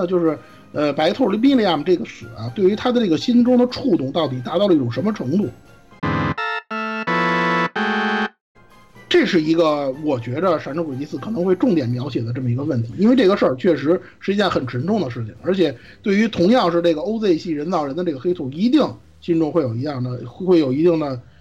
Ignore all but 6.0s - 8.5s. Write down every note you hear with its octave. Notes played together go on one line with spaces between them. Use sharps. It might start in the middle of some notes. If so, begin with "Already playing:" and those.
E2 G#2 D3 B3 C4
A4 F5 A#5 E6
A3 E5 F6
F3 B3 E4 A4 B4 C#5
G#3 A3 F#4 G5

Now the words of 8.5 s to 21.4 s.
这是一个我觉着《闪之轨迹四》可能会重点描写的这么一个问题，因为这个事儿确实是一件很沉重的事情，而且对于同样是这个 OZ 系人造人的这个黑兔，一定 心中会有一样的会有一定的